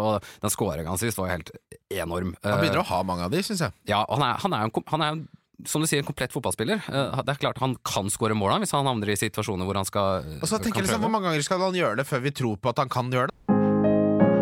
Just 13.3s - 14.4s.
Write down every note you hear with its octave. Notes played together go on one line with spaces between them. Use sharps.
G#2 D#3 G#3 C4 G#4
D#5
A#2 F3 G#3 C#4 C#5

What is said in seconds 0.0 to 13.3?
Og den scoringa hans sist var jo helt enorm. Han Uh, begynner å ha mange av de, syns jeg. ja, han er, han er en, han er, jo, som du sier, en komplett fotballspiller. Uh, det er klart han kan skåre mål hvis han havner i situasjoner hvor han skal Og så tenker jeg liksom. Hvor mange ganger skal han gjøre det før vi tror på at han kan gjøre